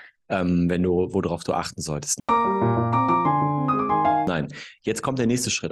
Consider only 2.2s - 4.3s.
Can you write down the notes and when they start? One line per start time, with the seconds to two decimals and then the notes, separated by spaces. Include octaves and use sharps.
2.29 A#3 A#5 D6
2.45 G3
2.61 A#2
2.77 A#2
2.92 C4 A#5 D6
3.08 F3 A#5 D6
3.25 D3 G#5 C6
3.41 D3
3.57 C4
3.68 G#3 D#6
3.79 D6
3.89 D#3 G#5 C6
4.04 D#3 F5 G#5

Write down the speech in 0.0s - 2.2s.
ähm, wenn du, worauf du achten solltest.